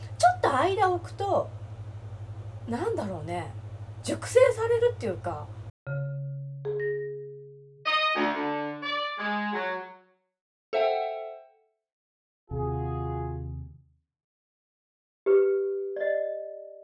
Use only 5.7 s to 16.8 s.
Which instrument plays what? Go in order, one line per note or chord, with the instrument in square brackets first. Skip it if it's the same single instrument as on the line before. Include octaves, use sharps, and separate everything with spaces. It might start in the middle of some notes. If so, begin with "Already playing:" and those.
[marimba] C#3
G#4
A#6
[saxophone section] D#5
D2
D3
D5
G#3
F#3
[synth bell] A4 C5 E5 F#5 G5
[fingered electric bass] D#2 C3 [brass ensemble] F4 F#4 G#4
[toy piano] G4 B4
D5 D#5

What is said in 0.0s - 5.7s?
ちょっと間置くとなんだろうね熟成されるっていうか